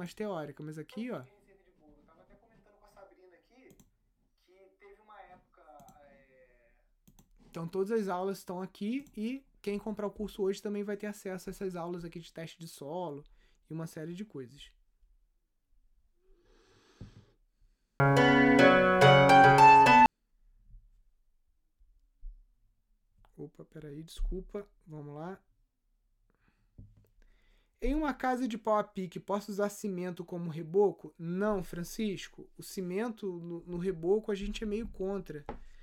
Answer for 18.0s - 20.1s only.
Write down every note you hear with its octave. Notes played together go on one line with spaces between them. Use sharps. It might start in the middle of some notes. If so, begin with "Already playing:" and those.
Already playing: C#3
B3
F#3
C#3 F#5
G5
C#3
A5
B3 A5